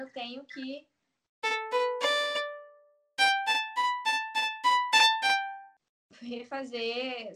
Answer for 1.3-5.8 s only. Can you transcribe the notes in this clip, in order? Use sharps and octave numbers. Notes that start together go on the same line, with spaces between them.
A4
B4
D5
G5
A5
B5
A5
A5
B5
A5
G5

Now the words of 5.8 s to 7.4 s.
refazer,